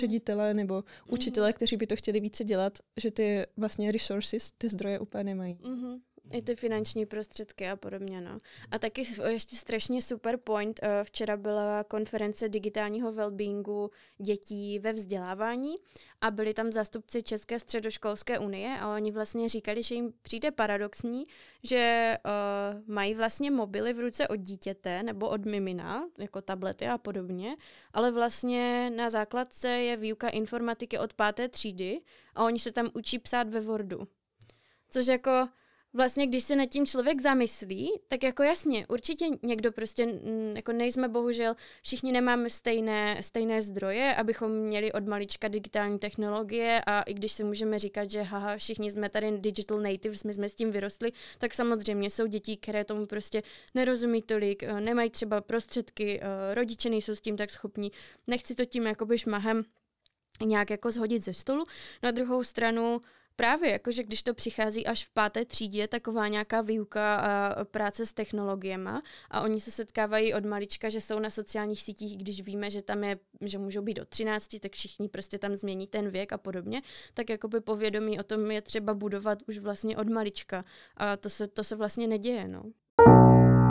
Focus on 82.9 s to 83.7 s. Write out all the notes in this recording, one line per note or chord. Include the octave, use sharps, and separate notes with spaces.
A#4
B1